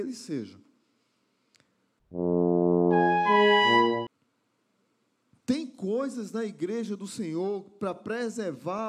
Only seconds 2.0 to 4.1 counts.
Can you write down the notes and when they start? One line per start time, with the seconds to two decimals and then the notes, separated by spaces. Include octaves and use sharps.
2.13 F2
2.92 G#5
3.27 G#3 B5
3.64 A#2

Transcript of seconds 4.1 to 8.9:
Tem coisas na igreja do Senhor para preservar